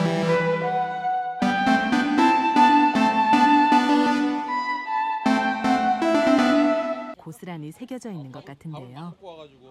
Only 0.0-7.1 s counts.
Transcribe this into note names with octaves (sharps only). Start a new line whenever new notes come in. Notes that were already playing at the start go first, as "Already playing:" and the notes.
Already playing: E3 G3
B4
F#5
G3 B3 G5
A3 C4
B3 D4
C4 E4 A5
B3 D4 A5
A3 C4 A5
B3 D4
B3 D4
B5
A5
A3 C4 G5
A3 C4 F#5
E4 E5
D4
C4
B3 D4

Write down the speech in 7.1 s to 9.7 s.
고스란히 새겨져 있는 것 같은데요.